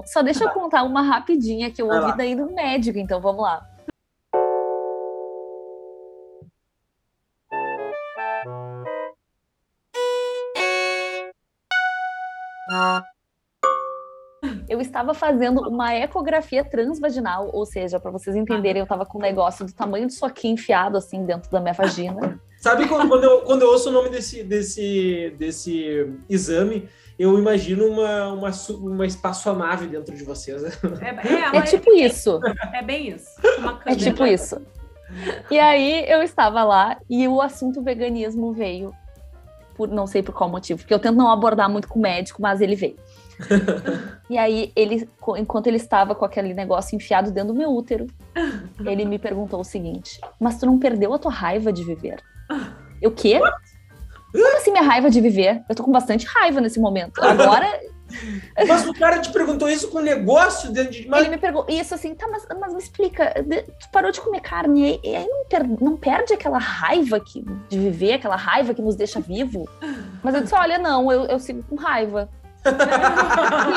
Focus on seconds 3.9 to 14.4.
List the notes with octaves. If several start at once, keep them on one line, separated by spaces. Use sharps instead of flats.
F#4 A4 C5 D5 F#5 A5
C#2 A5
A2 C#3 G#4 G#5
D5
A3 E5 G5 A5
B2
D#4 B4 C5 D#5 B5
B4
F#4 C#5
F#5
F#3 F6
G4 C5 D6 D#6